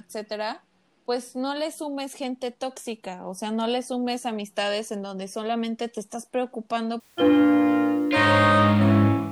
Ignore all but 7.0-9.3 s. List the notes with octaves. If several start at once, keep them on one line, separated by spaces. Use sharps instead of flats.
A#2 D4 F4 B4 G7
G#2 D#4 F4 C#5
E3 C#4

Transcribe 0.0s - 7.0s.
etcétera, pues no le sumes gente tóxica, o sea, no le sumes amistades en donde solamente te estás preocupando